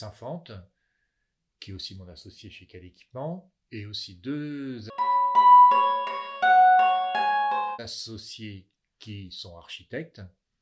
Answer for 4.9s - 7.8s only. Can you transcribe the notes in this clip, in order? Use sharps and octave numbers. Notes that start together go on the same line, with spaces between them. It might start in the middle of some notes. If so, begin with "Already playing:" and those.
Already playing: C#5
B5
B5
C#5
C#5
F#5
C#5
G#5
C5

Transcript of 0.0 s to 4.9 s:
Infante, qui est aussi mon associé chez Cal Équipement, et aussi deux